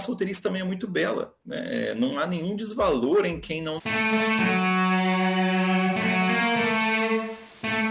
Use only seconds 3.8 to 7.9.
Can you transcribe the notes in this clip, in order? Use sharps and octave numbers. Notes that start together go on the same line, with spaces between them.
A3
A3
F#3
A3
F#3
A#3
A3
A3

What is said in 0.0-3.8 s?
a solteirice também é muito bela, né? não há nenhum desvalor em quem não